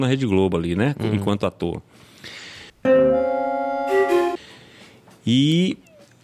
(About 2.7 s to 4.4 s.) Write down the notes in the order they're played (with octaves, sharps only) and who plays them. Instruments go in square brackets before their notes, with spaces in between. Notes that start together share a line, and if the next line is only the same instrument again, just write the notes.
[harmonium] D#2 [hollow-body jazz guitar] C4
[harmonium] C#4 F5
[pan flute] G4
F4